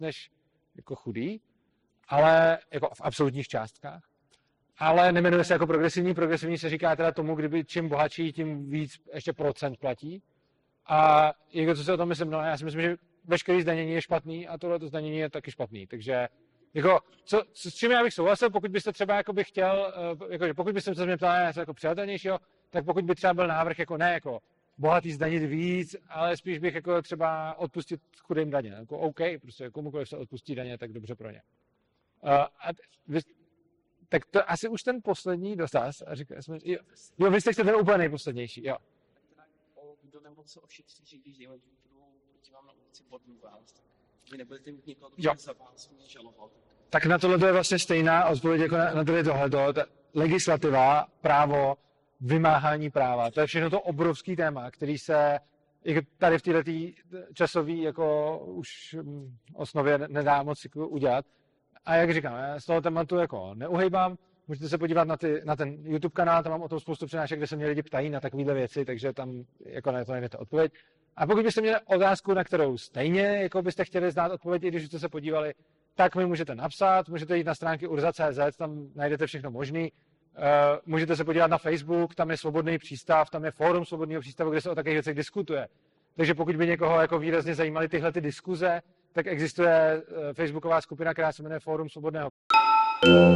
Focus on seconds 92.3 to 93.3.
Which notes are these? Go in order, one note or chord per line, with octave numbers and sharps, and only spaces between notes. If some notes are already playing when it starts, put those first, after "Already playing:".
A5 E6
F2 B4 E7